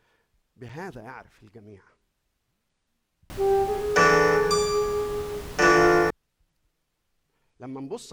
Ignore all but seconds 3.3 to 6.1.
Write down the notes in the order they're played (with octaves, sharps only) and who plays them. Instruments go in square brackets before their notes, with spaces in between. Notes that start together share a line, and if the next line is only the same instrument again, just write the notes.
[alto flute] G4
G#4
[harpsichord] D3 E3
D6
[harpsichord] D3 E3 [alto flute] F4
[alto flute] F4